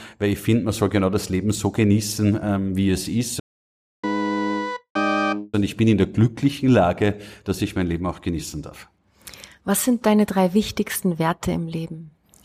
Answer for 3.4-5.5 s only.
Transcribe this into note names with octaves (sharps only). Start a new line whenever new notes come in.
G#2 B4
G#2 D5 D#5 G5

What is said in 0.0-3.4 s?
weil ich finde, man soll genau das Leben so genießen, ähm, wie es ist.